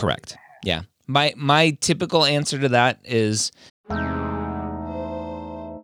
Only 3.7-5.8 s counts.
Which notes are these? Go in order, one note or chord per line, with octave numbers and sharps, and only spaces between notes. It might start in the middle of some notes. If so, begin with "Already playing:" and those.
E2 C3 G#3 A3 D#4
C5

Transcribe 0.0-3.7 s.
Correct. Yeah. My my typical answer to that is